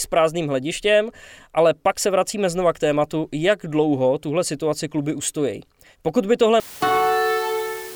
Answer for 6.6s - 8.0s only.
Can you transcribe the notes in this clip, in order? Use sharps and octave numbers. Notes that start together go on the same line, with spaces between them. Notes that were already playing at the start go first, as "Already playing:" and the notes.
F#4 A4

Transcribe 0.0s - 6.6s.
s prázdným hledištěm, ale pak se vracíme znova k tématu, jak dlouho tuhle situaci kluby ustojí. Pokud by tohle